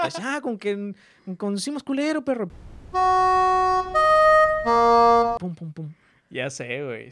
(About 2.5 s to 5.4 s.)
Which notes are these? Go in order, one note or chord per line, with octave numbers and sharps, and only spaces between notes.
F#4
D#5
A#3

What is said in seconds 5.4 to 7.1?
Pum, pum, pum. Ya sé, güey.